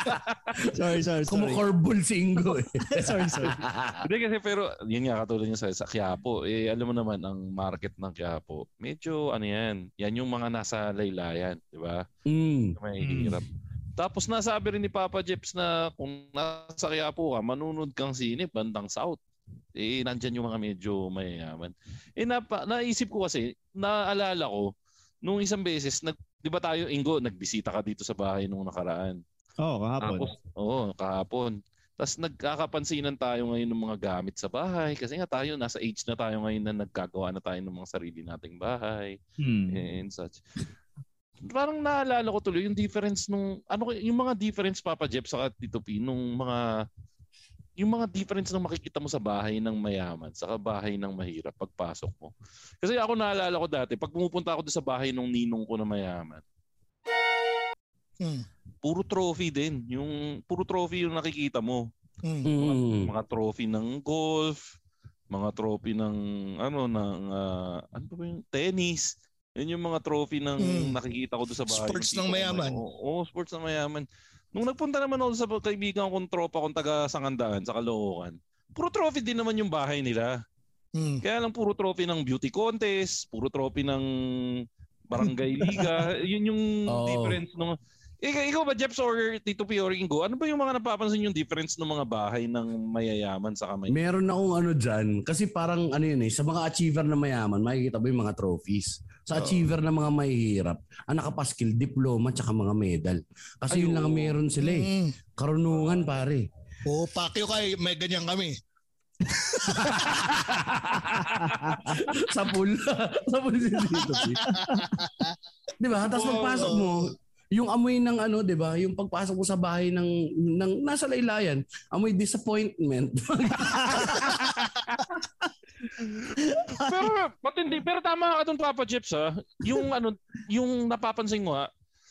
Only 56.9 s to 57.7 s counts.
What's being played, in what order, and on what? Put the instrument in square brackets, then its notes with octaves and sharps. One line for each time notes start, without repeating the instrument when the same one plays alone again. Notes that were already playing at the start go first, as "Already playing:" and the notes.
[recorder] A#4 [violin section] F5 F#5 A#5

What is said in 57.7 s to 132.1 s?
Hmm. puro trophy din. Yung puro trophy yung nakikita mo. Hmm. Mm. mga trophy ng golf, mga trophy ng ano ng ah, ano ba yung tennis. Yan yung mga trophy ng Mm. nakikita ko doon sa bahay. Sports ng mayaman. Oo, oo, sports ng mayaman. Nung nagpunta naman ako sa kaibigan kong tropa kong taga Sangandaan sa Caloocan, puro trophy din naman yung bahay nila. Hmm. Kaya lang puro trophy ng beauty contest, puro trophy ng barangay liga. Yun yung Oo. difference nung ikaw, ikaw ba, Jeps or Tito P or Ingo, ano ba yung mga napapansin yung difference ng mga bahay ng mayayaman sa kamay? Meron akong ano dyan. Kasi parang ano yun eh. Sa mga achiever na mayaman, makikita mo yung mga trophies. Sa achiever na mga mahihirap, ang nakapaskil, diploma, tsaka mga medal. Kasi Ay, yun lang meron sila eh. Hmm. Karunungan pare. Oo, pakyo kay may ganyan kami. sa pool. sa pool din dito. Pete. 'Di ba? Tapos pagpasok mo, yung amoy ng ano, 'di ba? Yung pagpasok mo sa bahay ng ng nasa laylayan, amoy disappointment. pero matindi. Pero tama ka dun, Papa Jeps, ha? Yung ano, yung napapansin ko, ha?